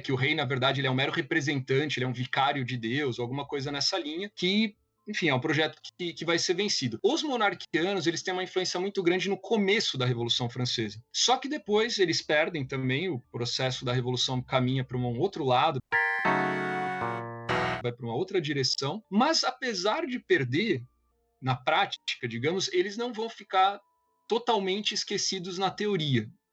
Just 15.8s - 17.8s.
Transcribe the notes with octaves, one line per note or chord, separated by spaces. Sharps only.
A#4 G5 C6 G#6 A6 B6
C#3 F#3 A3 D#4 F#4 A4 F#5
A#2
B1 E2 B2 E5 F#5